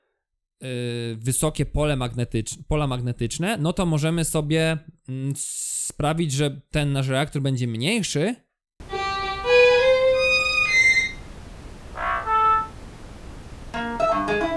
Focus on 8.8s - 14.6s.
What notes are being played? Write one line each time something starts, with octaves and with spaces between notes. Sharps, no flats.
G4
B4 G#5
C5
D#6
A#6 C7
B1
A4
A#3
E5
G2
G#3
E4